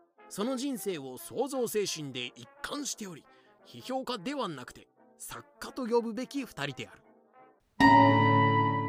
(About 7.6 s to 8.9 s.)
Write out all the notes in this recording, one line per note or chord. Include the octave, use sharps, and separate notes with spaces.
A2 D3 A3 C#4 A#5 B5